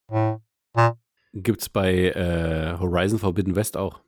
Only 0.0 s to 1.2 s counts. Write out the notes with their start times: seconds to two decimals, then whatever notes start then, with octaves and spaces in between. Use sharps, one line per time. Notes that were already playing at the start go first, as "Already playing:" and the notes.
0.12 A2
0.77 A#2